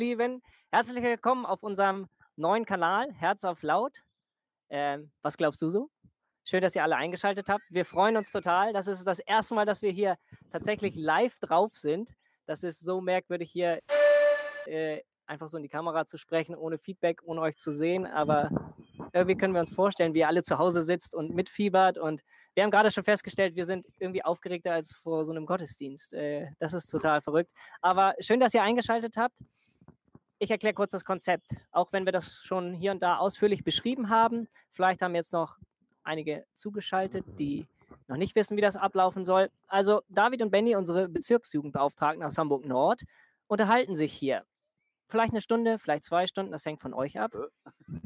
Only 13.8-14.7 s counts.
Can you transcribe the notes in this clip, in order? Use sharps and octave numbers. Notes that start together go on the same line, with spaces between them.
D5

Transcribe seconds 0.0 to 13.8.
Lieben. Herzlich willkommen auf unserem neuen Kanal Herz auf laut. Ähm, was glaubst du so? Schön, dass ihr alle eingeschaltet habt. Wir freuen uns total. Das ist das erste Mal, dass wir hier tatsächlich live drauf sind. Das ist so merkwürdig, hier